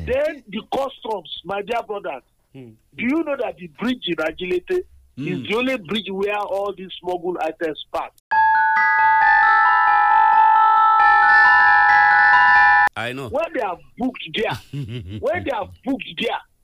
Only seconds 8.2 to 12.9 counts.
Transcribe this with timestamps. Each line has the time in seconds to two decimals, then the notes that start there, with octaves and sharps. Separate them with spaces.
8.31 A5 G#6
8.55 F#6
8.76 D#6 G#6 B6
8.99 A5
9.21 G#5 A6
9.43 E6
9.65 B5
9.87 G#5
10.10 A5
10.33 A5
10.56 E6
10.77 E6
10.99 G#5 A6
11.22 F#6
11.29 A6
11.45 B5
11.60 G#6
11.67 G#5
11.89 G#5 G#6 B6
12.11 F#6
12.19 A6
12.33 B5
12.48 A6
12.55 G#5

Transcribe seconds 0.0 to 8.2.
Then the customs, my dear brothers. Mm. Do you know that the bridge in Ajilete is the only bridge where all these smuggled items pass?